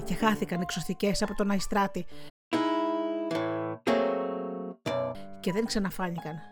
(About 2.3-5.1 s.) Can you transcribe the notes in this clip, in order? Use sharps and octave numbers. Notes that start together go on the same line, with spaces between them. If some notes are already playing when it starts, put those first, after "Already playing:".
G#3 D#4 E4
A2 E3
F#3 A3 A#3 C4 G#4
B1 F#2 D5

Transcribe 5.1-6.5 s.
και δεν ξαναφάνηκαν.